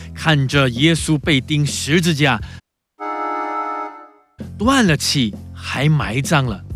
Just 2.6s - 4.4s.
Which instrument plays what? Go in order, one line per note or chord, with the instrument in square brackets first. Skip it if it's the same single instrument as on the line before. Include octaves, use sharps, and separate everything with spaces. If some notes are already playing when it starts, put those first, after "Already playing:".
[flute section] D4 F4 E6 [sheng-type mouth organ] D#4 G#4 F#5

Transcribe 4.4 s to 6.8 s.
断了气，还埋葬了。